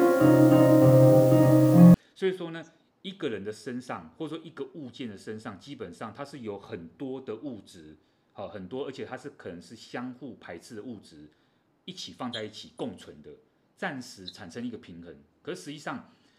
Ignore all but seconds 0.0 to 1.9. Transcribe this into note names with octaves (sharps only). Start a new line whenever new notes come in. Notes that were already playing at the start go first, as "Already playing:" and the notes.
Already playing: C4 C#4 F4
C3 D#4
C4 D#4
C3
C3
D#4
C3 C#4
F3 C#4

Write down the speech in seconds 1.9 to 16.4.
所以说呢。一个人的身上，或者说一个物件的身上，基本上它是有很多的物质，好很多，而且它是可能是相互排斥的物质，一起放在一起共存的，暂时产生一个平衡。可是实际上，